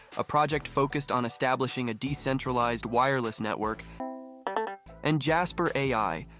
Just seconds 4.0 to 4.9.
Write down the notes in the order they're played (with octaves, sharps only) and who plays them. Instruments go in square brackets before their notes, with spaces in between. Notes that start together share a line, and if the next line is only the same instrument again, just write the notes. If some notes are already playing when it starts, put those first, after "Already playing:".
Already playing: [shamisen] C4 E4
G3
A3
G3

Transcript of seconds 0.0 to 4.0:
a project focused on establishing a decentralized wireless network,